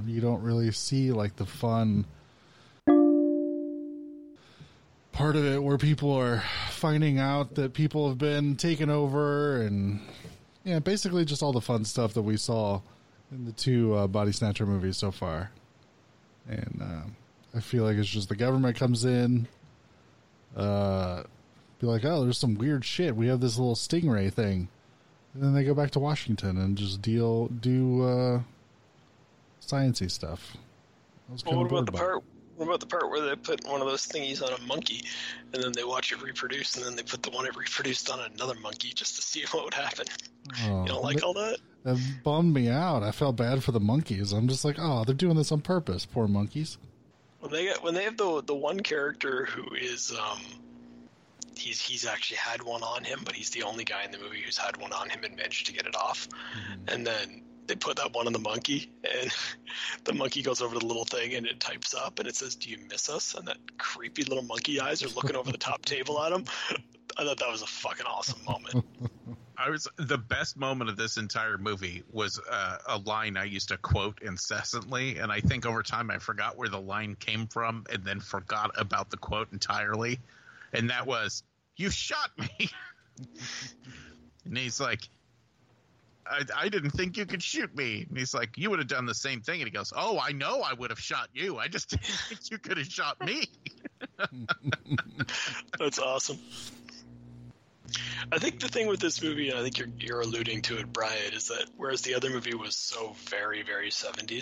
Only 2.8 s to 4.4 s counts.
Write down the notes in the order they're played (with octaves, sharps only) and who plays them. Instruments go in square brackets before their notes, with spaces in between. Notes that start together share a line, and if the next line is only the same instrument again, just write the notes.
[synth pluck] D4 F4 D5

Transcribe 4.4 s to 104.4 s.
part of it where people are finding out that people have been taken over and yeah basically just all the fun stuff that we saw in the two uh, body snatcher movies so far and uh, i feel like it's just the government comes in uh be like oh there's some weird shit we have this little stingray thing and then they go back to washington and just deal do uh sciency stuff Well, what about the by part? What about the part where they put one of those thingies on a monkey, and then they watch it reproduce, and then they put the one it reproduced on another monkey just to see what would happen? Oh, You don't like all that? That bummed me out. I felt bad for the monkeys. I'm just like, oh, they're doing this on purpose. Poor monkeys. When they get when they have the the one character who is um he's he's actually had one on him, but he's the only guy in the movie who's had one on him and managed to get it off. And then they put that one on the monkey, and the monkey goes over to the little thing and it types up and it says, "Do you miss us?" And that creepy little monkey eyes are looking over the top table at him. I thought that was a fucking awesome moment. I was the best moment of this entire movie was uh, a line I used to quote incessantly, and I think over time I forgot where the line came from, and then forgot about the quote entirely, and that was "You shot me," and he's like. I, I didn't think you could shoot me. And he's like, You would have done the same thing. And he goes, Oh, I know I would have shot you. I just didn't think you could have shot me. That's awesome. I think the thing with this movie, and I think you're you're alluding to it, Brian, is that whereas the other movie was so very very 70s,